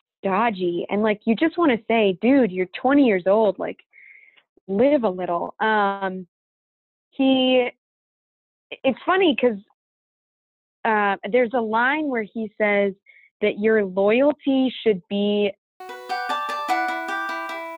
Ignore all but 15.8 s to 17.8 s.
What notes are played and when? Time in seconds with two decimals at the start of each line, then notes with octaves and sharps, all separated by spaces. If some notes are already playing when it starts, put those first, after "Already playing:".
Already playing: F#4
15.89 B4
16.09 G4 F#5
16.29 D5 A5
16.49 D5 A5
16.68 E4 F#5
16.88 E4
17.08 G4
17.29 E4
17.49 E4